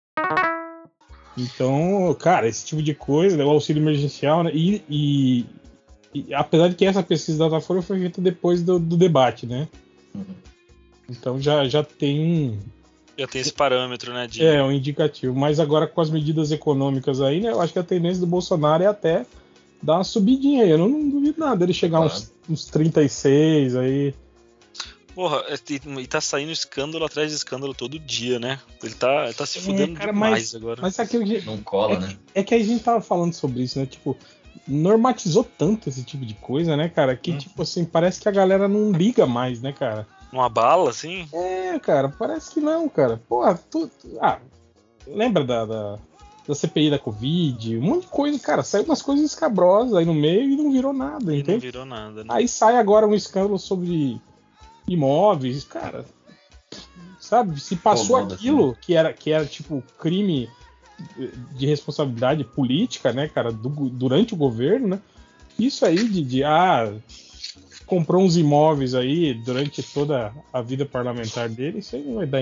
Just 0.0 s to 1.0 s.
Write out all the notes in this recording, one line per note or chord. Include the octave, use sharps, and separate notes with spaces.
D#4
F#4
D#3
F#4
E4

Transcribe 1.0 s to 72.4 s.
Então, cara, esse tipo de coisa, né, o auxílio emergencial, né, e, e, e, apesar de que essa pesquisa da Datafolha foi feita depois do, do debate, né? Uhum. Então já, já tem. Já tem esse parâmetro, né? De... É, um indicativo. Mas agora com as medidas econômicas aí, né? Eu acho que a tendência do Bolsonaro é até dar uma subidinha aí. Eu não, não duvido nada ele chegar claro. uns, uns 36 aí. Porra, é, e tá saindo escândalo atrás de escândalo todo dia, né? Ele tá, ele tá se é, fudendo é, cara, demais mas, agora. Mas aqui, gente, não cola, é né? Que, é que a gente tava falando sobre isso, né? Tipo, normatizou tanto esse tipo de coisa, né, cara? Que, hum. tipo assim, parece que a galera não liga mais, né, cara? Uma bala, assim? É, cara, parece que não, cara. Porra, tu. Ah, lembra da, da, da CPI da Covid? Um monte de coisa, cara. Saiu umas coisas escabrosas aí no meio e não virou nada, e entende? Não virou nada, né? Aí sai agora um escândalo sobre imóveis, cara. Sabe, se passou aquilo que era que era tipo crime de responsabilidade política, né, cara, do, durante o governo, né? Isso aí de, de ah, comprou uns imóveis aí durante toda a vida parlamentar dele, isso aí não vai dar